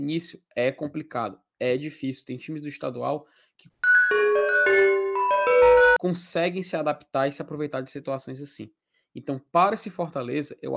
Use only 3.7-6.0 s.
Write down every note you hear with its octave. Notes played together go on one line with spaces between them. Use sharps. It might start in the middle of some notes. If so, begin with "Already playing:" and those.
F#6
G#6
G#4
D5
F#6
G4
B5
D5
B4
A#5
F#6